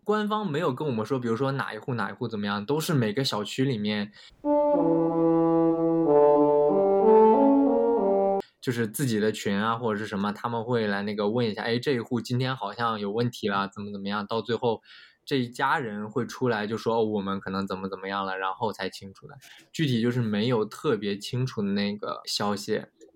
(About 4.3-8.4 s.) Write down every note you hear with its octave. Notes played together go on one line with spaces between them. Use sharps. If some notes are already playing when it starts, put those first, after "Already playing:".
D4
E3
E3
E3
D3
D3
G3
A3
C#4
A#3
G3